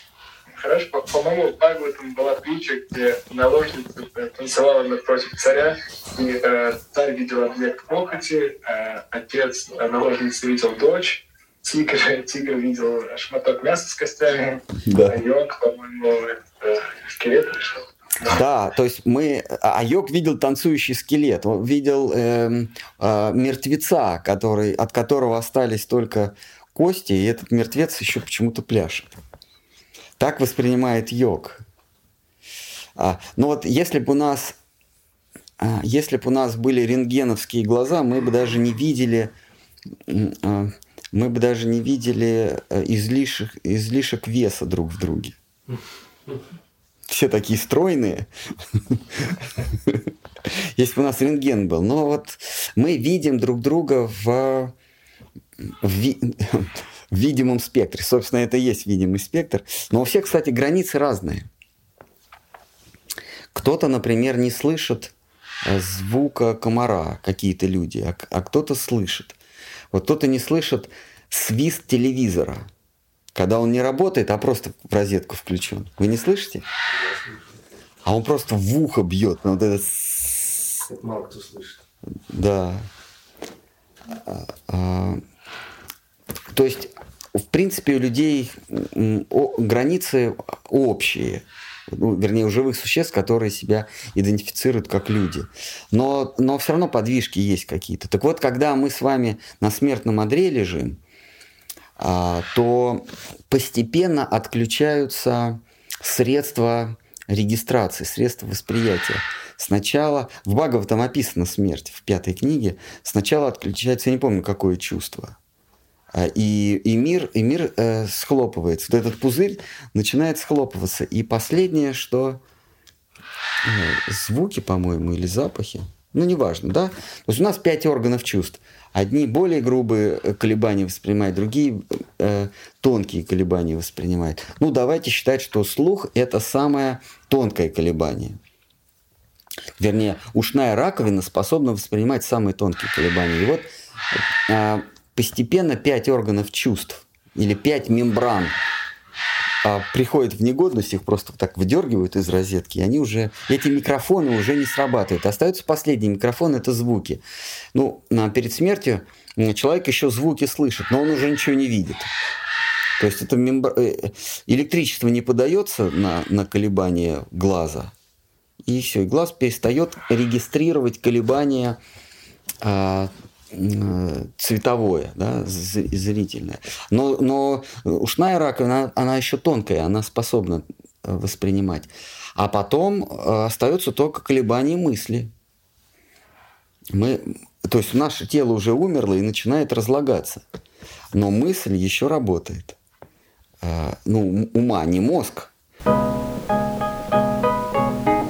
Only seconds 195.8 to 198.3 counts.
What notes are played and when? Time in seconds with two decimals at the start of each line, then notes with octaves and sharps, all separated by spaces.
195.86 C#2 B2 G#3 B4 D#5
196.49 C#2 B2 G#3 D#5 G#5
196.81 D#5 G#5
197.12 C#2 B2 G#3 D#5 G#5
197.43 B4 D#5
197.74 C#2 B2 G#3 G#4 C#5
198.07 D#4 G#4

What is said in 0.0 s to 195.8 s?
Хорошо, по-моему, по там была притча, где наложница танцевала напротив царя, и э, царь видел объект похоти, э, отец э, наложницы видел дочь, тигр, тигр видел шматок мяса с костями, да. а йог, по-моему, это, скелет решил. Да, то есть мы... А Йог видел танцующий скелет, он видел э, э, мертвеца, который, от которого остались только кости, и этот мертвец еще почему-то пляшет. Так воспринимает Йог. А, но вот если бы у нас... А, если бы у нас были рентгеновские глаза, мы бы даже не видели... А, мы бы даже не видели э, излишек, излишек веса друг в друге. Все такие стройные. Если бы у нас рентген был. Но вот мы видим друг друга в, в, видимом спектре. Собственно, это и есть видимый спектр. Но у всех, кстати, границы разные. Кто-то, например, не слышит э, звука комара, какие-то люди, а, а кто-то слышит. Вот кто-то не слышит свист телевизора, когда он не работает, а просто в розетку включен. Вы не слышите? А он просто в ухо бьет. Ну, вот это... Это мало кто слышит. Да. А, а, то есть, в принципе, у людей границы общие ну, вернее, у живых существ, которые себя идентифицируют как люди. Но, но все равно подвижки есть какие-то. Так вот, когда мы с вами на смертном одре лежим, то постепенно отключаются средства регистрации, средства восприятия. Сначала, в Багов там описана смерть в пятой книге, сначала отключается, я не помню, какое чувство– а, и, и мир, и мир э, схлопывается. Вот этот пузырь начинает схлопываться. И последнее, что э, звуки, по-моему, или запахи, ну, неважно, да? То есть у нас пять органов чувств. Одни более грубые э, колебания воспринимают, другие э, тонкие колебания воспринимают. Ну, давайте считать, что слух– это самое тонкое колебание. Вернее, ушная раковина способна воспринимать самые тонкие колебания. И вот э, постепенно пять органов чувств или пять мембран а, приходят в негодность, их просто так выдергивают из розетки, и они уже, эти микрофоны уже не срабатывают. Остаются последние микрофоны, это звуки. Ну, перед смертью человек еще звуки слышит, но он уже ничего не видит. То есть это мембр... Э, электричество не подается на, на колебания глаза, и все, и глаз перестает регистрировать колебания а, цветовое, да, зрительное. Но, но ушная раковина, она, она еще тонкая, она способна э, воспринимать. А потом э, остается только колебание мысли. Мы, то есть наше тело уже умерло и начинает разлагаться. Но мысль еще работает. Э, ну, ума, не мозг,